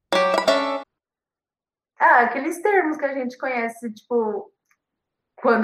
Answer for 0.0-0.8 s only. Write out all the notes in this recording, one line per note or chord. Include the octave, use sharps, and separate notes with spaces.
F#3 G4
E5 B5
C#4 D4 A4 E5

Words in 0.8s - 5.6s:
Ah, aqueles termos que a gente conhece, tipo, quando